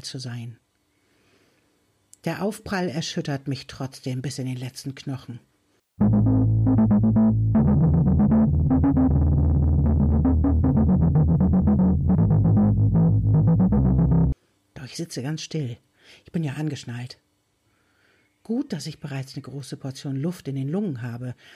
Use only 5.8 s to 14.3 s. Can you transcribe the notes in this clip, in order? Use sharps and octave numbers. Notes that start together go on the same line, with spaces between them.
A1 A2 G#3
G#3
C4
C4
A3
G#3
A3
A3
E1 D#2 C#3 A3
G#3
E3
E3
F#3
G#3
A3
C4
C#4
C4
E1 D#2 C#3
A3
G#3
A3
C4
C#4
E1 D#2 C#3 C4
A3
F#3
E3
D#3
E3
F#3
F#3
G#3
F#3
F#3
A1 G#2 E3
D#3
E3
G#3
E3
D#3
E3
F#3
C2 C3 G#3
F#3
E3
E3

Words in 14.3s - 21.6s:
Doch ich sitze ganz still. Ich bin ja angeschnallt. Gut, dass ich bereits eine große Portion Luft in den Lungen habe.